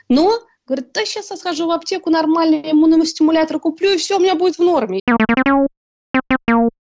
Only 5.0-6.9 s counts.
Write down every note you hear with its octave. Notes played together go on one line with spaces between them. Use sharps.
B3
A#3
A3
A#3
C4
C#4
C4
C4
A#3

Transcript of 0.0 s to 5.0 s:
Но Говорит, да сейчас я схожу в аптеку, нормальный иммуностимулятор куплю, и все у меня будет в норме.